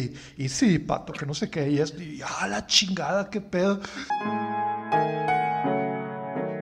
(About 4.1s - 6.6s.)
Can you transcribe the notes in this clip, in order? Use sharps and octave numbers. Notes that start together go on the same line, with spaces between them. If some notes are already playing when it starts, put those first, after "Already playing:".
Already playing: G#5
A2 G#3
D#3 A3 G#5
F#5
C#3 F#3 A3
D#3 F#3 A3